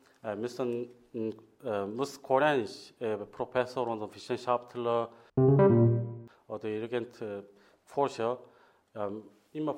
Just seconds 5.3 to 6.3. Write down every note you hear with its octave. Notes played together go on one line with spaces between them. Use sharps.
C3
C#3
G3
A#2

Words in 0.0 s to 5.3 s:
äh, müssen äh, muss koreanisch äh, Professor und Wissenschaftler